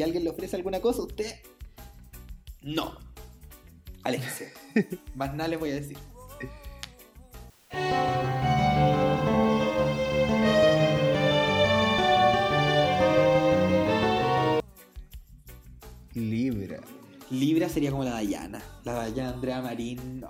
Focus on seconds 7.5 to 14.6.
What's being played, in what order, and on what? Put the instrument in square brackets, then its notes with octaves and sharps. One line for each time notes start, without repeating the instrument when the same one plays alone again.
[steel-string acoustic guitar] D3 [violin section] F#4
[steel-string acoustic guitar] C4
C3
C3
[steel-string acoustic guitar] D2 [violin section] F#5
[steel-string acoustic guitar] G3
[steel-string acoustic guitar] D3 [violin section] C5
[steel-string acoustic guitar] C4
D#2
A3
[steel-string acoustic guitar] D3 [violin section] C5
[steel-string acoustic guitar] D#4
[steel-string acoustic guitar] D2 [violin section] C5
[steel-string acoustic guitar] D2
D2
A3
[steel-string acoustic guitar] D#3 [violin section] D#5
[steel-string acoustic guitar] D#3
[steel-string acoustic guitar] D3 [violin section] C5
[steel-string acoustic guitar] D3
[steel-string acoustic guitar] G3 [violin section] D5
[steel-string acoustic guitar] A4
G2
A3
G3
F#4
A#2
G4
[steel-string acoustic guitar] D3 [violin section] D5
[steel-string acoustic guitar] F#4
[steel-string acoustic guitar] F#2 [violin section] C5
[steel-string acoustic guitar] D#4
D#3
D#4
F#2
D#4
[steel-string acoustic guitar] A2 [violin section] A4
[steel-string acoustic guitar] F#4
[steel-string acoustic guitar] C3 [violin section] A#4
[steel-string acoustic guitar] D#4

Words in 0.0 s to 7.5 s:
alguien le ofrece alguna cosa, usted. No. Aléjese. Más nada les voy a decir.